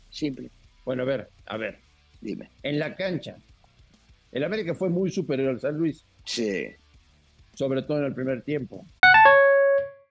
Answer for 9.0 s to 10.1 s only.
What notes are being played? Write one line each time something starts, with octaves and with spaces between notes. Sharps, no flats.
F#5
A5
C#5